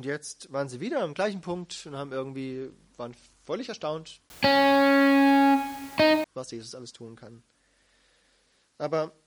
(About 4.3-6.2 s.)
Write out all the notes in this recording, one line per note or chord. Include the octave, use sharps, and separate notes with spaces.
C#4
D#4